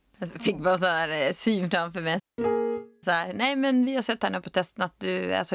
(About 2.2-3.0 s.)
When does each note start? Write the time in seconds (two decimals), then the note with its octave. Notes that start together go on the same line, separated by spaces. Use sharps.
2.38 A#3
2.41 A#4
2.44 G#4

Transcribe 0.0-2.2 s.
Jag fick bara så här eh, syn framför mig.